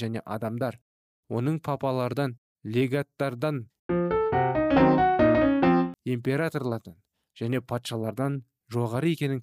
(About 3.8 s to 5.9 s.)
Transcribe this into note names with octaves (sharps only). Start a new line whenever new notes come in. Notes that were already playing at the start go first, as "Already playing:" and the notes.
F3
A4
C3 F#4
D#4
C#4
D#3 F#3 C4
F#4
A#2 D#4
D#4
C#4
F3 C4